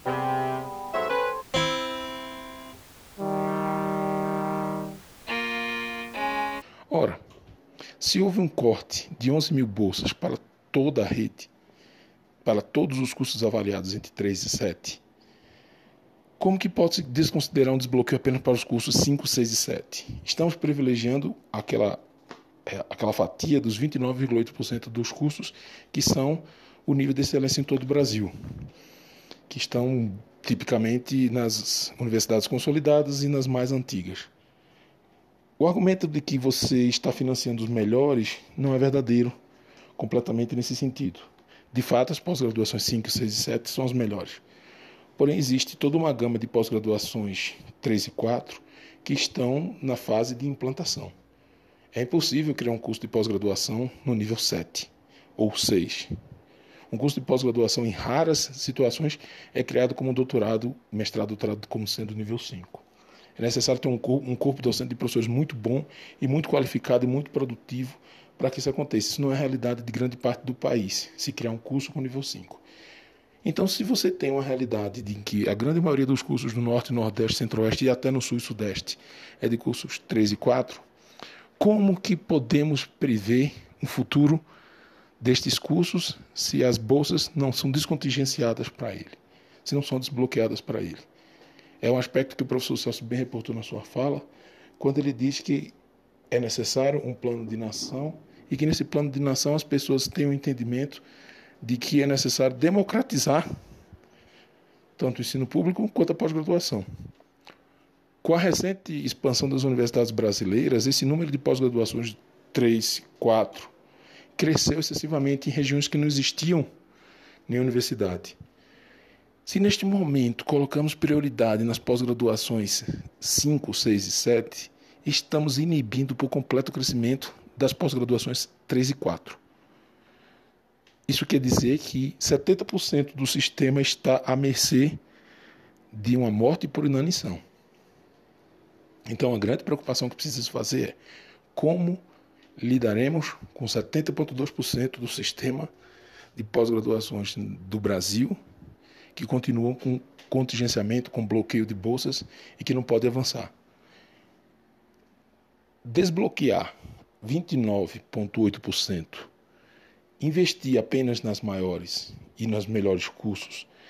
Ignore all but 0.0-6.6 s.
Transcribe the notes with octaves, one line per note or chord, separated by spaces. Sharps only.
C3 G3 B3 G#4
G#2 F#3 A4 C5 C#5 E5
C#4 B4
C4 E4
D#3 G3
A#3 F4
G#3 C#4